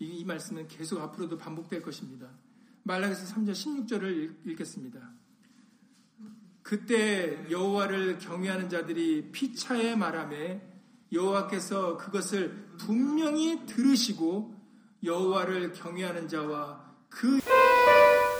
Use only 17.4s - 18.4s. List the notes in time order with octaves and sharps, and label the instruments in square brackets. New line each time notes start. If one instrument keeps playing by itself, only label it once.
[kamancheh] B4 [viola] C5
[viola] D5